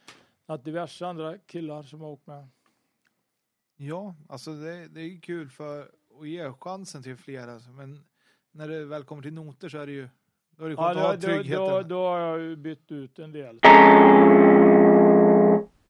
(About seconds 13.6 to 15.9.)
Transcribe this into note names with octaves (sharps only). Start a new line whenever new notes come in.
F2 G#3 C#4 A4 A#5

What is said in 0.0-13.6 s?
att diverse andra killar som har åkt med. ja, alltså det, det är kul för att ge chansen till flera. Men när det väl kommer till noter så är det ju då det skönt Ja, då, tryggheten. då, då har jag ju bytt ut en del.